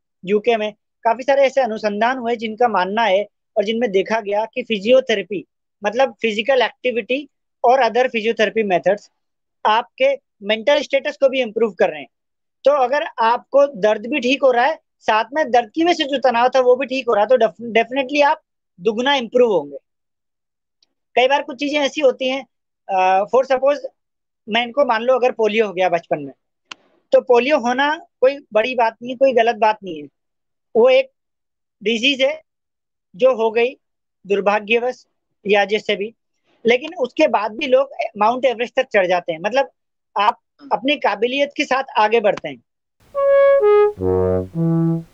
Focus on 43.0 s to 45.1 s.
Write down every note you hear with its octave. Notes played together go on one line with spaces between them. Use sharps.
C#5
G#4
F#2
E3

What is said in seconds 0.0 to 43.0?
यूके में काफ़ी सारे ऐसे अनुसंधान हुए जिनका मानना है और जिनमें देखा गया कि फिजियोथेरेपी मतलब फ़िज़िकल एक्टिविटी और अदर फिजियोथेरेपी मेथड्स आपके मेंटल स्टेटस को भी इम्प्रूव कर रहे हैं। तो अगर आपको दर्द भी ठीक हो रहा है, साथ में दर्द की वजह से जो तनाव था वो भी ठीक हो रहा है तो डेफिनेटली आप दुगना इम्प्रूव होंगे। कई बार कुछ चीज़ें ऐसी होती हैं फॉर सपोज़ मैं इनको मान लो अगर पोलियो हो गया बचपन में तो पोलियो होना कोई बड़ी बात नहीं, कोई गलत बात नहीं है। वो एक डिज़ीज़ है, जो हो गई दुर्भाग्यवश या जैसे भी। लेकिन उसके बाद भी लोग माउंट एवरेस्ट तक चढ़ जाते हैं। मतलब आप अपनी काबिलियत के साथ आगे बढ़ते हैं।